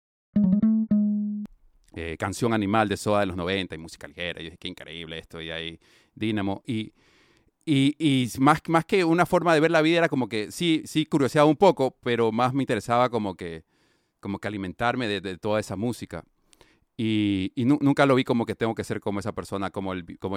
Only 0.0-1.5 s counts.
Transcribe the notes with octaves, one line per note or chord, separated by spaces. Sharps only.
G#3
F#3
G#3
A3
G#3